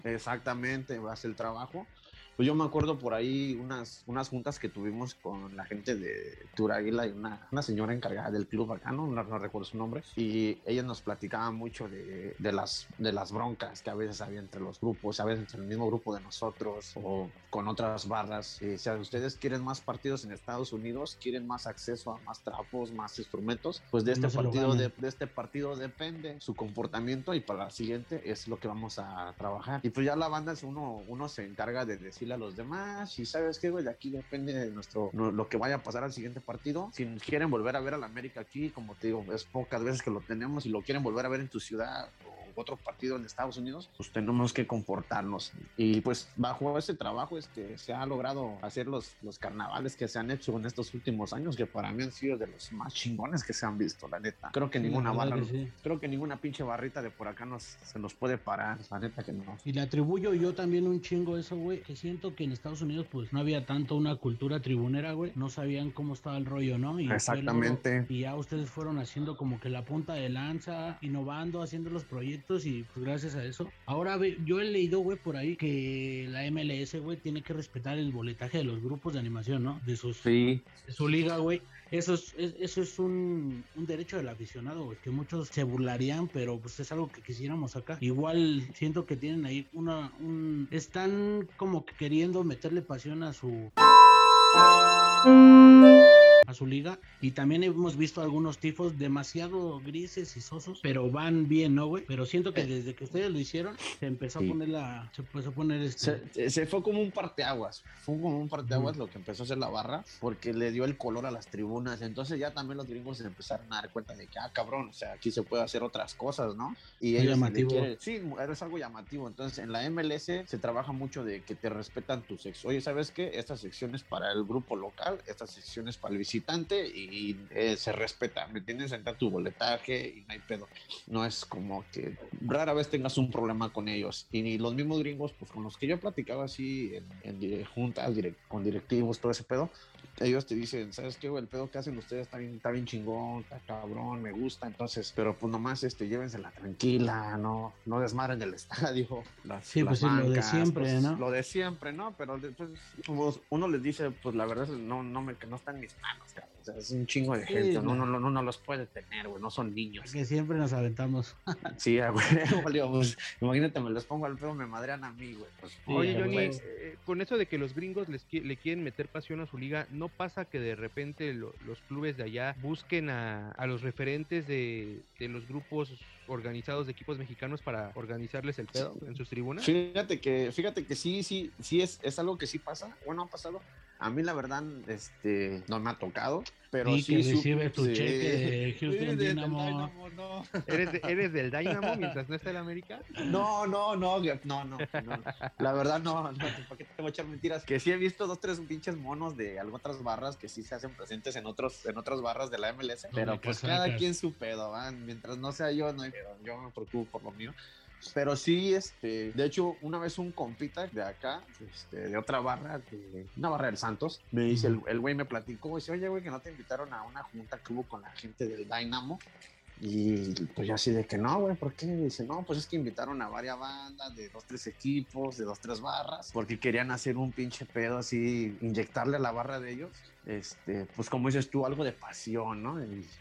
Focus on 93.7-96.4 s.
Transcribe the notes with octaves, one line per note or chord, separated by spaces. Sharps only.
A4 B4 C5 E6
F3 C5
C4
D5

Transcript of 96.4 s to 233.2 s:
a su liga y también hemos visto algunos tifos demasiado grises y sosos, pero van bien, ¿no, güey? Pero siento que desde que ustedes lo hicieron, se empezó Sí. a poner la, se empezó a poner este... Se, se fue como un parteaguas, fue como un parteaguas lo que empezó a hacer la barra, porque le dio el color a las tribunas, entonces ya también los gringos se empezaron a dar cuenta de que, ah, cabrón, o sea, aquí se puede hacer otras cosas, ¿no? Y Es ellos llamativo. quieren- sí, es algo llamativo, entonces en la MLS se trabaja mucho de que te respetan tu sexo, oye, ¿sabes qué? Esta sección es para el grupo local, esta sección es para el visitante y eh, se respeta, ¿me entiendes? Entra tu boletaje y no hay pedo, no es como que rara vez tengas un problema con ellos. Y ni los mismos gringos, pues con los que yo platicaba así en, en juntas, direct- con directivos, todo ese pedo, ellos te dicen, ¿sabes qué? El pedo que hacen ustedes está bien, está bien chingón, está cabrón, me gusta. Entonces, pero pues nomás este, llévensela tranquila, no, no desmadren el estadio. Las, Sí, pues lo de siempre, pues, ¿no? Lo de siempre, ¿no? Pero después pues, uno les dice, pues la verdad es que no, no, me, que no está en mis manos, cabrón. O sea, es un chingo de Sí, gente, no. no, no, no, los puede tener, güey, no son niños. Que siempre nos aventamos. Sí, güey, pues, imagínate, me los pongo al pedo, me madrean a mí, güey. Pues, Sí, Oye, Johnny, eh, con eso de que los gringos les qui- le quieren meter pasión a su liga, ¿no pasa que de repente lo- los clubes de allá busquen a, a los referentes de, los grupos organizados de equipos mexicanos para organizarles el pedo en sus tribunas? Fíjate que, fíjate que sí, sí, sí es, es algo que sí pasa. Bueno, ha pasado. A mí la verdad, este, no me ha tocado, pero sí. que su- recibe tu sí. cheque de Houston Sí, del Dynamo. Dynamo, no. ¿Eres, de- ¿Eres del Dynamo mientras no está el América? No, no, no, no, no, no. La verdad no, no, ¿para qué te voy a echar mentiras? Que sí he visto dos, tres pinches monos de algunas otras barras que sí se hacen presentes en otros, en otras barras de la MLS, pero pues cada quien su pedo, ¿va? Mientras no sea yo, no hay pedo. Yo me preocupo por lo mío. Pero sí, este, de hecho, una vez un compita de acá, este, de otra barra, de una barra del Santos, me dice, el, güey me platicó, dice, oye, güey, que no te invitaron a una junta que hubo con la gente del Dynamo. Y pues yo así de que no, güey, ¿por qué? Dice, no, pues es que invitaron a varias bandas de dos, tres equipos, de dos, tres barras, porque querían hacer un pinche pedo así, inyectarle a la barra de ellos, este, pues como dices tú, algo de pasión, ¿no? Y